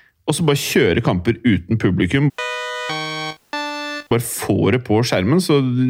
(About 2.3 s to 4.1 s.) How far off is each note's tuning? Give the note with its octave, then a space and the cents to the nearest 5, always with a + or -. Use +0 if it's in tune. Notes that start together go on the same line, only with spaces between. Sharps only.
B4 +0 D#5 -15
D#3 +0 G5 -20 C#6 +0
D4 +0 A5 +0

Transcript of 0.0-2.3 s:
Og så bare kjøre kamper uten publikum.